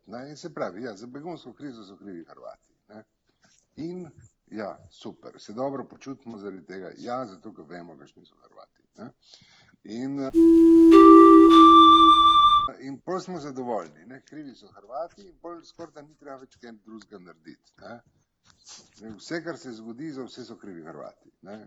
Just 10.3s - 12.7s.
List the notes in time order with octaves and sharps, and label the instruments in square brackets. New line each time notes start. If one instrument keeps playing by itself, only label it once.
[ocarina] E4
[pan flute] G4
D6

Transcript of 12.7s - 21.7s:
in pol smo zadovoljni, ne? krivi so Hrvati in pol skoraj da ni treba več kaj drugega narediti. Ne? Vse, kar se zgodi, za vse so krivi Hrvati. Ne?